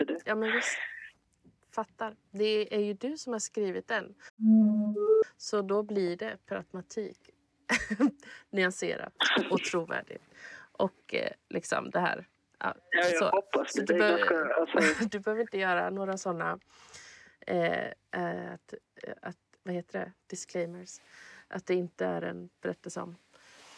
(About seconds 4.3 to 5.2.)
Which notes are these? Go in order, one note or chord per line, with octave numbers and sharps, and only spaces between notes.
A3
G#3
G#3
G#4
A4